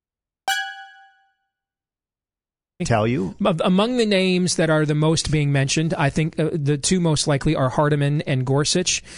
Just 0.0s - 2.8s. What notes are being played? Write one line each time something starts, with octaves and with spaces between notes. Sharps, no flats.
G5 F#6 G#6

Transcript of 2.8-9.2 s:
I tell you. Among the names that are the most being mentioned, I think uh, the two most likely are Hardiman and Gorsuch.